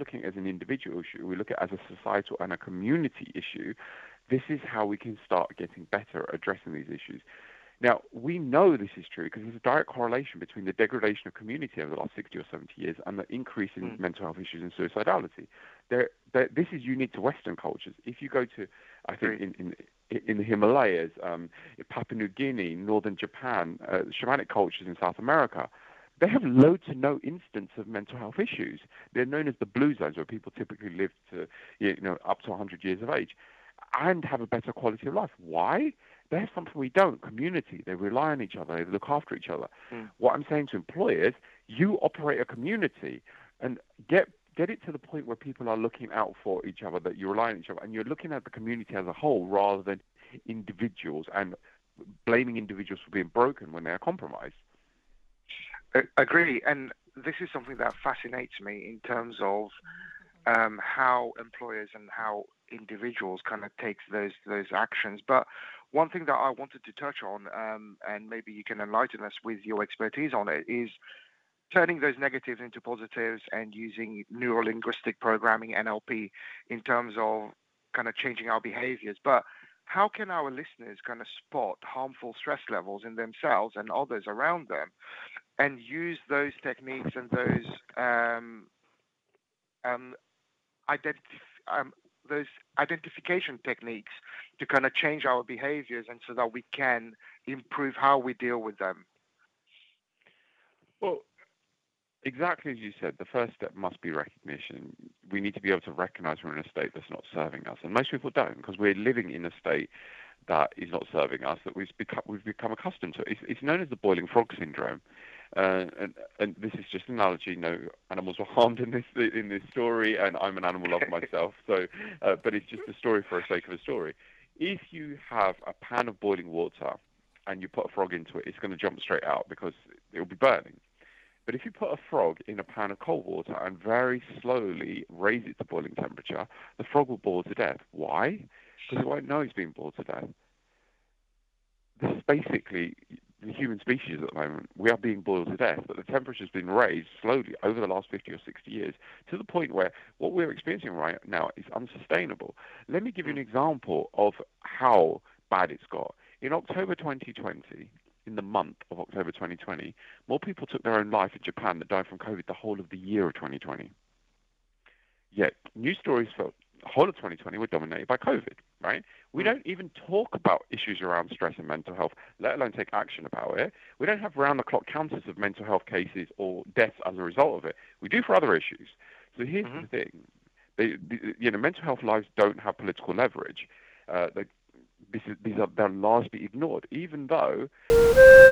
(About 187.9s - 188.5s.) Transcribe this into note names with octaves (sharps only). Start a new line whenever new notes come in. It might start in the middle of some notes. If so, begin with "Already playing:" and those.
Already playing: A#4
C5